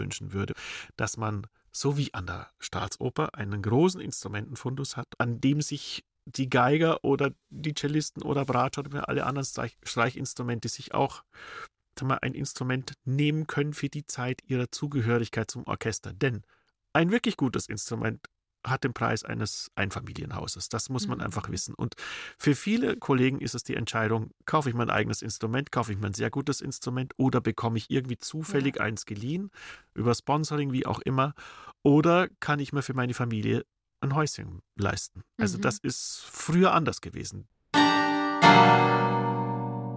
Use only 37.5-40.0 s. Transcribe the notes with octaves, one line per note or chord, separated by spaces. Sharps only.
D4 G4 A#5
B2 F#3 G3 A#3 D4 F5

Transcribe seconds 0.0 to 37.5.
wünschen würde, dass man so wie an der Staatsoper einen großen Instrumentenfundus hat, an dem sich die Geiger oder die Cellisten oder Bratscher oder alle anderen Streichinstrumente sich auch mal, ein Instrument nehmen können für die Zeit ihrer Zugehörigkeit zum Orchester. Denn ein wirklich gutes Instrument hat den Preis eines Einfamilienhauses. Das muss man mhm. einfach wissen. Und für viele Kollegen ist es die Entscheidung, kaufe ich mein eigenes Instrument, kaufe ich mein sehr gutes Instrument oder bekomme ich irgendwie zufällig ja. eins geliehen, über Sponsoring, wie auch immer, oder kann ich mir für meine Familie ein Häuschen leisten. Also mhm. das ist früher anders gewesen.